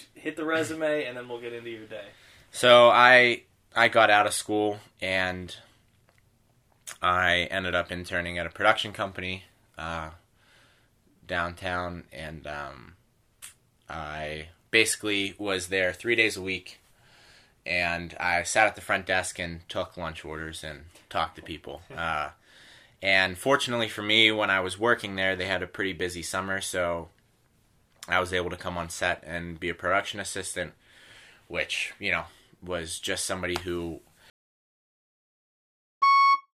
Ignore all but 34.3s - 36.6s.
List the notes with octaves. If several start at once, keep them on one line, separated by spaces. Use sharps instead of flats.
C#6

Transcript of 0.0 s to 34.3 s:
yes. hit the resume, and then we'll get into your day. So I I got out of school and I ended up interning at a production company uh, downtown, and um, I basically was there three days a week. And I sat at the front desk and took lunch orders and talked to people. Uh, and fortunately for me, when I was working there, they had a pretty busy summer, so I was able to come on set and be a production assistant, which you know was just somebody who